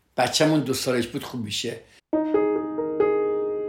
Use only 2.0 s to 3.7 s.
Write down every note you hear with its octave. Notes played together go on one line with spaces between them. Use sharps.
D#4
G#4
G#4
A#4
G#4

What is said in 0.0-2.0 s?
بچه‌مون دو سالش بود خوب میشه.